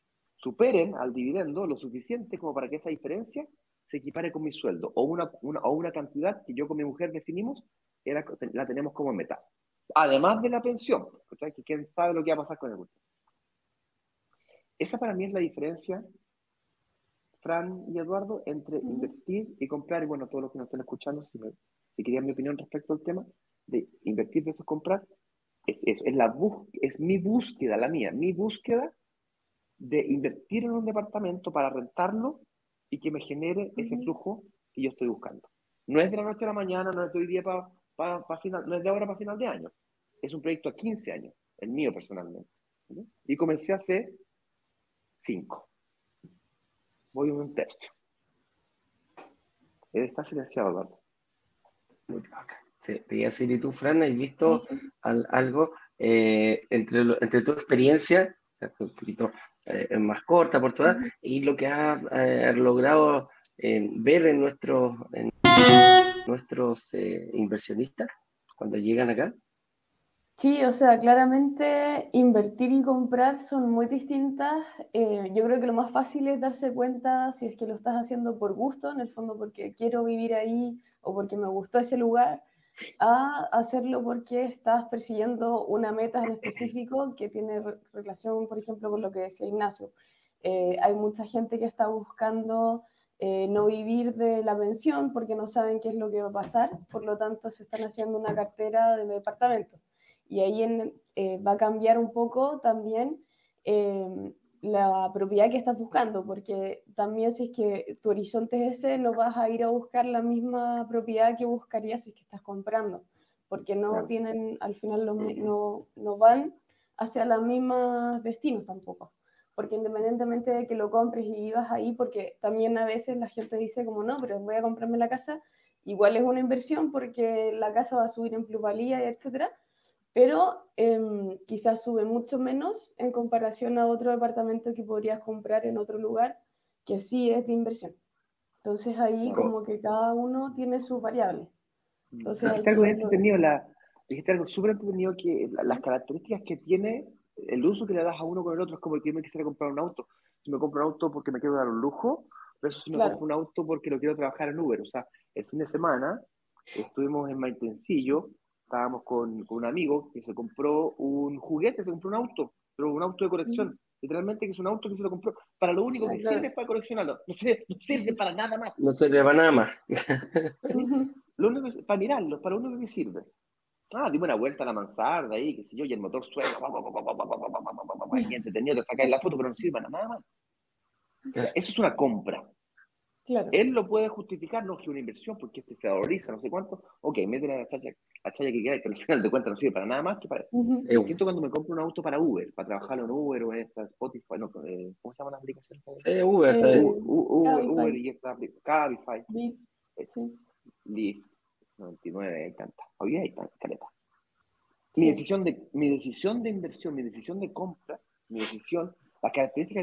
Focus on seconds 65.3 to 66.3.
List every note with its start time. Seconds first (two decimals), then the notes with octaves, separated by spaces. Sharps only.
65.45 F4
65.57 B3
65.69 F#4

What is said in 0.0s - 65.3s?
superen al dividendo lo suficiente como para que esa diferencia se equipare con mi sueldo o una, o una cantidad que yo con mi mujer definimos era, la tenemos como meta. Además de la pensión, que quién sabe lo que va a pasar con el último. Esa para mí es la diferencia, Fran y Eduardo, entre invertir y comprar. Y bueno, todos los que nos estén escuchando, si, si querían mi opinión respecto al tema de invertir versus comprar, es eso, es, la es mi búsqueda, la mía, mi búsqueda de invertir en un departamento para rentarlo y que me genere ese flujo que yo estoy buscando. No es de la noche a la mañana, no es de hoy día para final, no es de ahora para final de año. Es un proyecto a 15 años, el mío personalmente. Y comencé hace 5. Voy a un tercio. Está silenciado, Sí, te decir, ¿y tú, Fran, has visto algo eh, entre, entre tu experiencia, o sea, un poquito eh, más corta por todas, y lo que has eh, logrado ver en nuestros, en